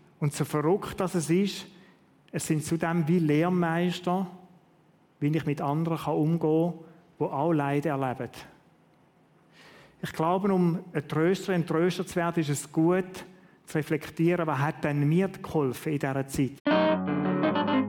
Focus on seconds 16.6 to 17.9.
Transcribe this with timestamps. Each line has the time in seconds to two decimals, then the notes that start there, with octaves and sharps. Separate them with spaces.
16.67 D4
16.71 F#2 D#4
16.89 F#2
17.08 D3
17.25 F#3
17.43 G#2 D#4
17.55 D4
17.61 G#2
17.68 D4
17.73 C4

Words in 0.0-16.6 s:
Und so verrückt, dass es ist, es sind zudem wie Lehrmeister, wie ich mit anderen umgehen kann, die auch Leid erleben. Ich glaube, um ein Tröster, ein Tröster zu werden, ist es gut, zu reflektieren, was hat denn mir geholfen in dieser Zeit?